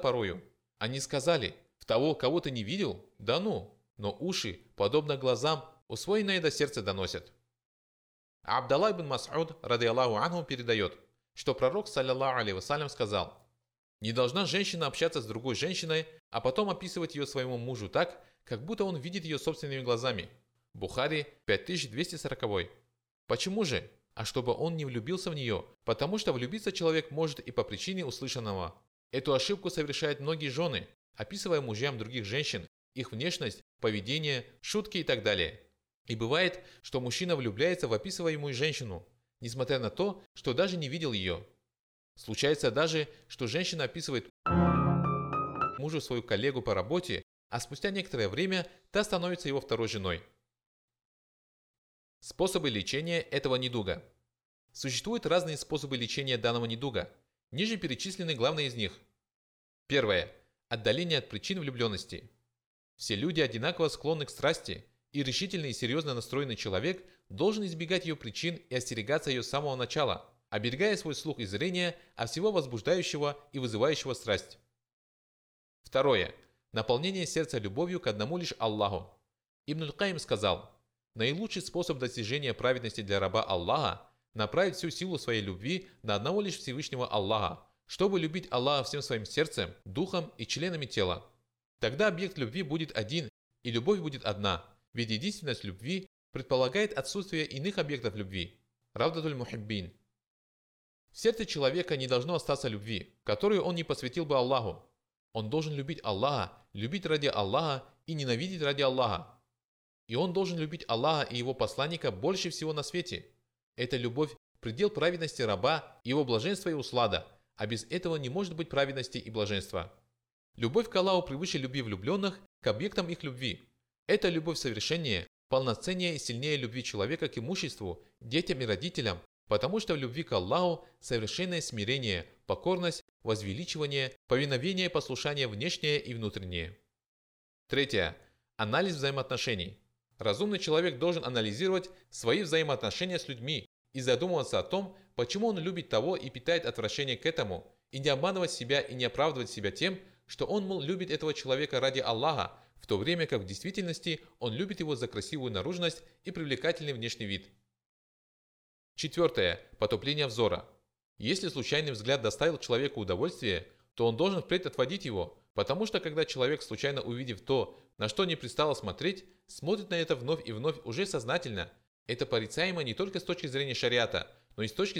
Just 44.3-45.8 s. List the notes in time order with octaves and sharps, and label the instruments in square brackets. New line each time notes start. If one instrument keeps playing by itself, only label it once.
[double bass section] E2 C#3 F3 [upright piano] E6
[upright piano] D6
D#6
D6
D#6
D#6
E6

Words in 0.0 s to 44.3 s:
порою». Они сказали, «В того, кого ты не видел? Да ну!» Но уши, подобно глазам, усвоенное до сердца доносят. Абдалла ибн Мас'уд, ради Аллаху анху, передает– что пророк, саллиллаху алейhi вассалям, сказал, «Не должна женщина общаться с другой женщиной, а потом описывать ее своему мужу так, как будто он видит ее собственными глазами». Бухари 5240. Почему же? А чтобы он не влюбился в нее, потому что влюбиться человек может и по причине услышанного. Эту ошибку совершают многие жены, описывая мужьям других женщин, их внешность, поведение, шутки и так далее. И бывает, что мужчина влюбляется в описываемую женщину, несмотря на то, что даже не видел ее. Случается даже, что женщина описывает